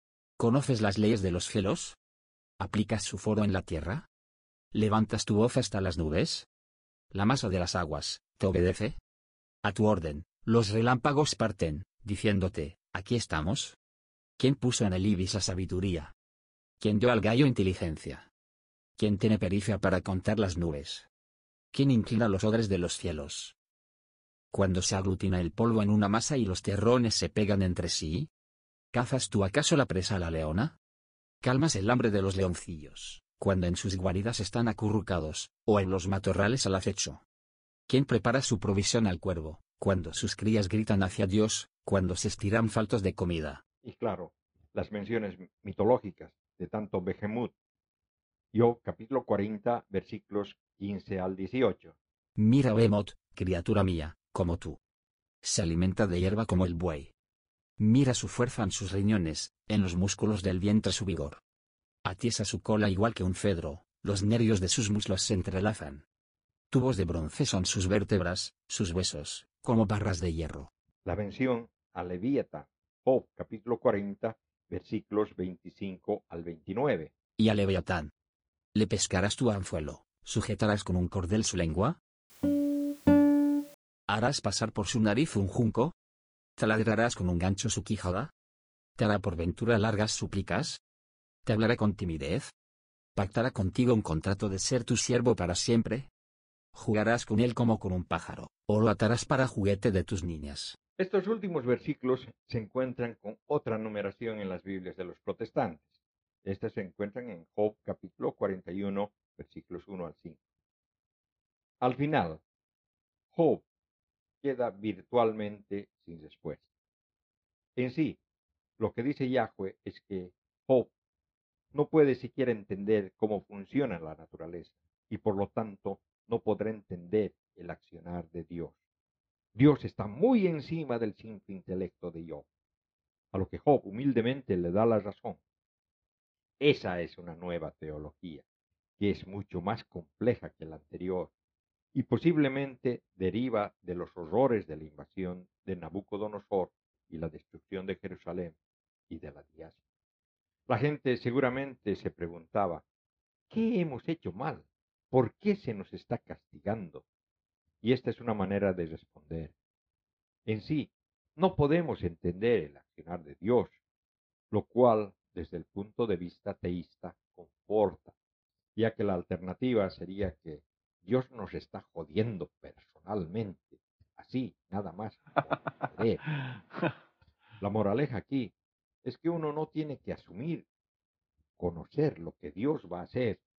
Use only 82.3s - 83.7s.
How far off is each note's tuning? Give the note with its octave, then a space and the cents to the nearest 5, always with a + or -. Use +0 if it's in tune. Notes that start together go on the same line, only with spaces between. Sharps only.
D4 -40
D4 -30